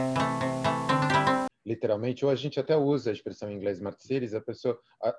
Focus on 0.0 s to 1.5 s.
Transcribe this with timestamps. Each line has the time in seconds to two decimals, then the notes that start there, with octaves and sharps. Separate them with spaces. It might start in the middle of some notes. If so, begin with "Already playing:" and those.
Already playing: C3
0.16 E3 A3
0.41 C3
0.64 E3 A3
0.89 D3 C4
1.02 D4
1.10 G3 E4 G4
1.27 C4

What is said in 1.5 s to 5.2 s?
literalmente, ou a gente até usa a expressão em inglês smart cities, a pessoa, a,